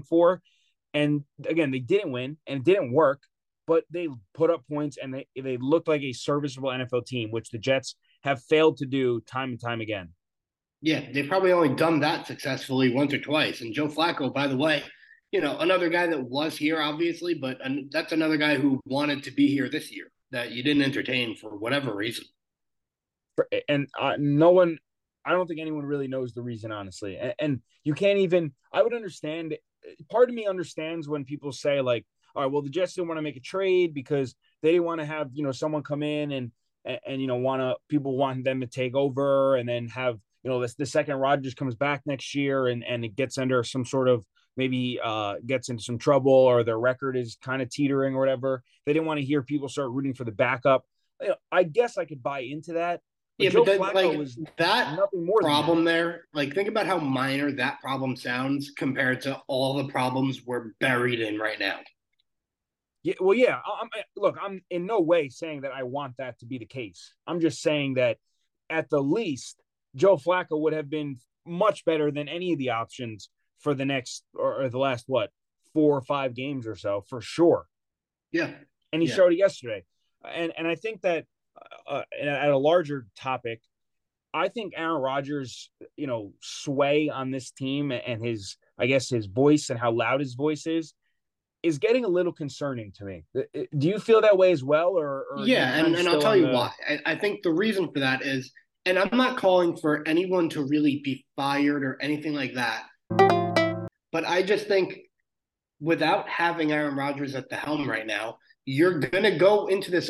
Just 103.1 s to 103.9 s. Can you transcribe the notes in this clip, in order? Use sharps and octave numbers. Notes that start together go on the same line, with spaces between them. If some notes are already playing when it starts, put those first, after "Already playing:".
Already playing: A2 F3
G4
F4
E4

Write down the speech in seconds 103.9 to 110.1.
But I just think without having Aaron Rodgers at the helm right now, you're going to go into this